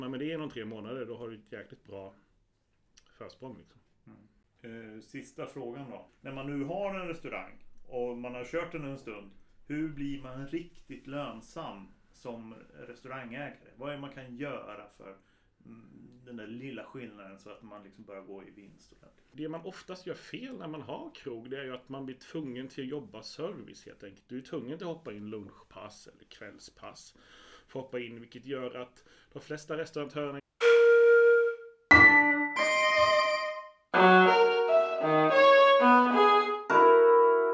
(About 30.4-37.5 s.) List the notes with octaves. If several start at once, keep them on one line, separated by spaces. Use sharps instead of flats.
A#4
D4 B6
D#5 C6 D7
F#3
A#4
E5
D#3
C#5
B3
G#4
E4 F#4 A#4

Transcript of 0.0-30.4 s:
man med det inom tre månader då har du ett jäkligt bra försprång. Liksom. Mm. Eh, sista frågan då. När man nu har en restaurang och man har kört den en stund. Hur blir man riktigt lönsam som restaurangägare? Vad är det man kan göra för den där lilla skillnaden så att man liksom börjar gå i vinst ordentligt. Det man oftast gör fel när man har krog, det är ju att man blir tvungen till att jobba service helt enkelt. Du är tvungen till att hoppa in lunchpass eller kvällspass. För hoppa in, vilket gör att de flesta restauratörerna